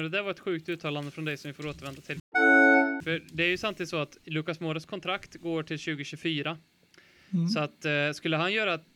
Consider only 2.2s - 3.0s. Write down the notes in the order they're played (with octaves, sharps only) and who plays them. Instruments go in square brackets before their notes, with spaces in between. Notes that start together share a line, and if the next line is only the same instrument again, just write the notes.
[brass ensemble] C#4 E4 A4 [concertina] F#5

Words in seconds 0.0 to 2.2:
Det där var ett sjukt uttalande från dig som vi får återvända till.